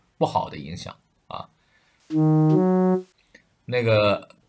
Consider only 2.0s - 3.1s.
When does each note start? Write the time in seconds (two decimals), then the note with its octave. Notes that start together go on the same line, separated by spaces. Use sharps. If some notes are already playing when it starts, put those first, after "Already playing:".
2.12 D#3
2.52 F#3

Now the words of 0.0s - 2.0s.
不好的影响啊，